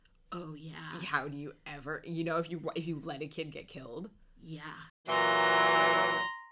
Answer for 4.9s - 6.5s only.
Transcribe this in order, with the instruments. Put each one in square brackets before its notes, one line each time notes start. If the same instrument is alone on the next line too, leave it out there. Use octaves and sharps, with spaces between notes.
[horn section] A#2 E3 F#3 [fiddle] A#5 C6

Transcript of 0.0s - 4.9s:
Oh yeah. How do you ever, you know, if you if you let a kid get killed, Yeah.